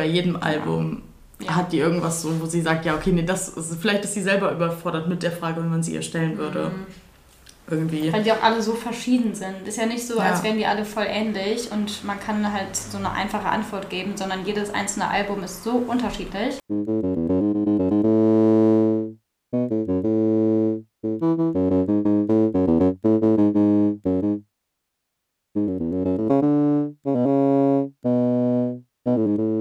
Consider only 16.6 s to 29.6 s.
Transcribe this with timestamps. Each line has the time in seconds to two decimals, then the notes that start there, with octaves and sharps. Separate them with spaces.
16.70 G#2
16.87 A2
17.03 F#2
17.16 E2
17.29 F#2
17.41 G#2
17.54 G#2
17.66 G#2
17.79 F#2
17.91 G#2
18.04 A2
19.53 B2
19.70 A2
19.87 F#2
20.04 A2
21.04 A2
21.21 E3
21.38 E3
21.55 F#2
21.70 F#2
21.88 G#2
22.05 G#2
22.29 A2
22.54 F#2
22.67 E2
22.80 F#2
23.04 A2
23.22 A2
23.37 G#2
23.55 G#2
24.05 F#2
24.22 G#2
25.55 G#2
25.68 F#2
25.80 E2
25.92 F#2
26.05 F#2
26.18 A2
26.29 C#3
26.42 D3
27.06 C#3
27.15 B2
27.26 C#3
28.05 B2
29.06 B2
29.17 A2
29.27 G#2
29.38 A2